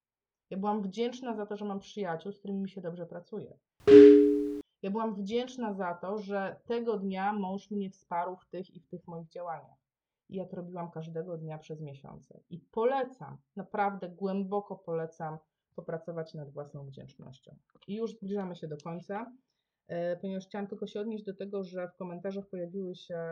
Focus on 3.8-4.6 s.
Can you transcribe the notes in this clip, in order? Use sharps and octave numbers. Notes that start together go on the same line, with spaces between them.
D4 G#4